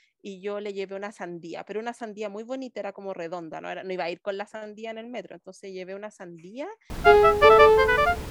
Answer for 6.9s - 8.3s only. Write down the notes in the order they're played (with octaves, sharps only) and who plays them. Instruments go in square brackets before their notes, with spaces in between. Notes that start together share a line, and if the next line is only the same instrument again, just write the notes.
[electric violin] G#4 [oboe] F5
[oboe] E5
[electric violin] A4 [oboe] D5
[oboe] E5
D5
C5
B4
D5
F5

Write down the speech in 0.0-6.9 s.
y yo le llevé una sandía, pero una sandía muy bonita, era como redonda, no, era, no iba a ir con la sandía en el metro, entonces llevé una sandía